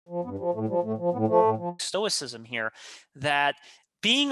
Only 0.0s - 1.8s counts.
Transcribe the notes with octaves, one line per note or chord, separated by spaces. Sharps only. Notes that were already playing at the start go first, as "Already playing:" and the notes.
F3
G2 B3
F3 G3
A2 A3
F3 G3
A2 A3
F3
A2 B3
F3 A3
A2
F3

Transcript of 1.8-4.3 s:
stoicism here that being